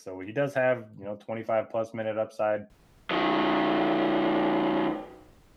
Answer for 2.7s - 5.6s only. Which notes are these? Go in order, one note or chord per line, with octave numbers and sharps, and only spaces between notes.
D#3 F#3